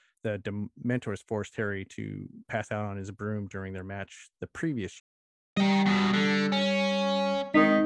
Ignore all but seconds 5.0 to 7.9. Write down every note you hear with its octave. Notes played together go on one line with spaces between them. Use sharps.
G3 D#5 G5
E2 B2
D3
C#4
D#3 G#3 C4 D#4 B6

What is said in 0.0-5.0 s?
the Dementors forced Harry to pass out on his broom during their match the previous